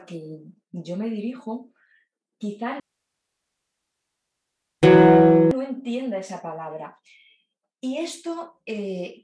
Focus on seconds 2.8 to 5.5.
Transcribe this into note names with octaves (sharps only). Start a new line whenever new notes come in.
E3 F#3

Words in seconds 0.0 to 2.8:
que yo me dirijo quizá